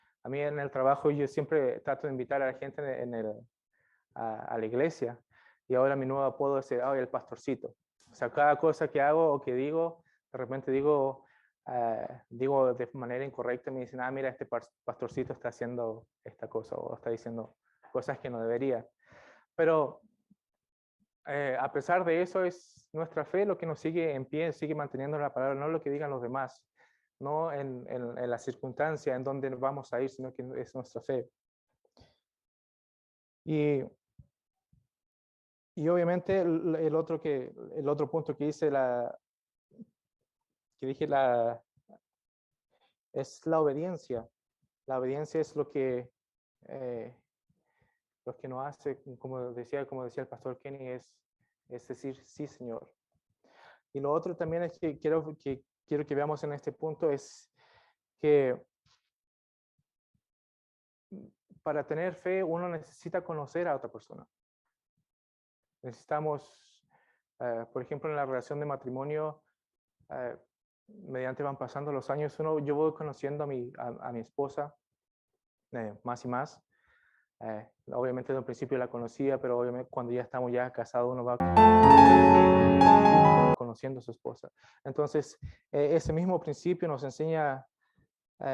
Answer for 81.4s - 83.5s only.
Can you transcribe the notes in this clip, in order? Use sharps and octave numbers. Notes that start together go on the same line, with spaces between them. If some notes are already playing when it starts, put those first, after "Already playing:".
Already playing: F2
A3 A5
C#3 A#5
A5
G#5
F#3 A5
F#3
C#3
G#5
G#3 A5
G#5
D#3
B5
B3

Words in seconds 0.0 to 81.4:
A mí en el trabajo yo siempre trato de invitar a la gente en el, a, la iglesia y ahora mi nuevo apodo es el pastorcito. O sea, cada cosa que hago o que digo, de repente digo, uh, digo de manera incorrecta, me dicen, ah, mira, este pastorcito está haciendo esta cosa o está diciendo cosas que no debería. Pero eh, a pesar de eso, es nuestra fe lo que nos sigue en pie, sigue manteniendo la palabra, no lo que digan los demás, no en, en, en la circunstancia en donde vamos a ir, sino que es nuestra fe. Y y obviamente el, otro, que, el otro punto que hice, la, que dije, la, es la obediencia. La obediencia es lo que, eh, lo que nos hace, como decía, como decía el pastor Kenny, es, es decir, sí, Señor. Y lo otro también es que quiero que, quiero que veamos en este punto es que para tener fe uno necesita conocer a otra persona. Necesitamos, eh, por ejemplo, en la relación de matrimonio, eh, mediante van pasando los años, uno, yo voy conociendo a mi, a, mi esposa eh, más y más. Obviamente desde un principio la conocía, pero obviamente cuando ya estamos ya casados uno va